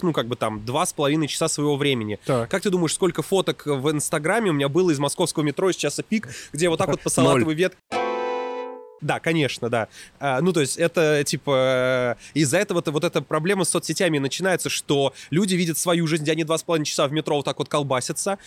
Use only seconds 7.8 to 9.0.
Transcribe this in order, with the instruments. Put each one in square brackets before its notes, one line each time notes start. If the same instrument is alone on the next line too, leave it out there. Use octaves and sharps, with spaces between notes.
[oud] C4 F4 F#4 [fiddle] A4 B4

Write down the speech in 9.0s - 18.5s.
Да, конечно, да. А, ну то есть это типа э, из-за этого-то вот эта проблема с соцсетями начинается, что люди видят свою жизнь, где они два с половиной часа в метро вот так вот колбасятся,